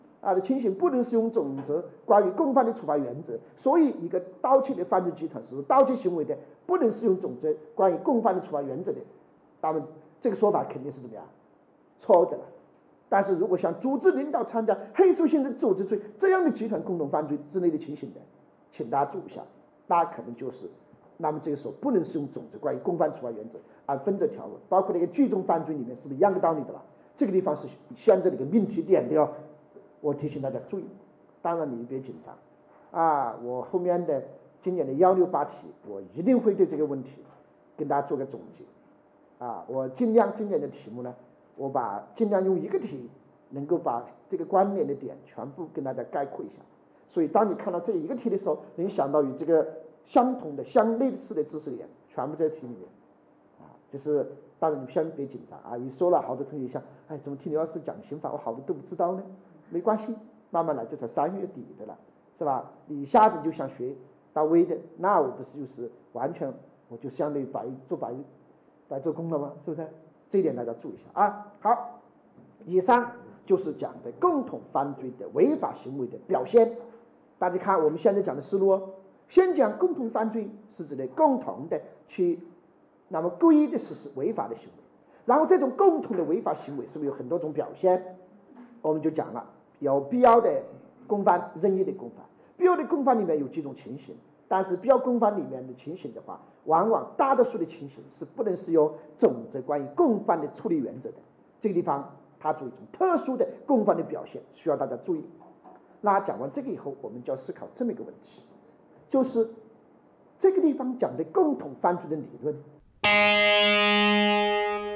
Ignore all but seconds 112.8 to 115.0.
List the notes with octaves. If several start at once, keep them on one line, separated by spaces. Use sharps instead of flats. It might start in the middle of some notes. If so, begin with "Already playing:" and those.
G#4 D#5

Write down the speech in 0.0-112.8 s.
啊的情形不能适用总则关于共犯的处罚原则，所以一个盗窃的犯罪集团是盗窃行为的，不能适用总则关于共犯的处罚原则的，那么这个说法肯定是怎么样？错的了。但是如果像组织领导参加黑素性质组织罪这样的集团共同犯罪之类的情形的，请大家注意一下，那可能就是，那么这个时候不能适用总则关于共犯处罚原则而分则条文，包括那个聚众犯罪里面是不是一样的道理的了？这个地方是现在的一个命题点的哦，我提醒大家注意。当然你别紧张啊，我后面的今年的幺六八题，我一定会对这个问题跟大家做个总结啊，我尽量今年的题目呢。我把尽量用一个题，能够把这个关联的点全部跟大家概括一下。所以，当你看到这一个题的时候，能想到与这个相同的、相类似的知识点，全部在题里面。啊，就是当然你先别紧张啊！一说了，好多同学想，哎，怎么听刘老师讲刑法，我好多都不知道呢？没关系，慢慢来，这才三月底的了，是吧？你一下子就想学到位的，那我不是就是完全我就相当于白做白白做工了吗？是不是？这一点大家注意一下啊！好，以上就是讲的共同犯罪的违法行为的表现。大家看我们现在讲的思路哦，先讲共同犯罪是指的共同的去那么故意的实施违法的行为，然后这种共同的违法行为是不是有很多种表现？我们就讲了，有必要的共犯，任意的共犯。必要的共犯里面有几种情形，但是标共犯里面的情形的话，往往大多数的情形是不能适用总则关于共犯的处理原则的。这个地方它做一种特殊的共犯的表现，需要大家注意。那讲完这个以后，我们就要思考这么一个问题，就是这个地方讲的共同犯罪的理论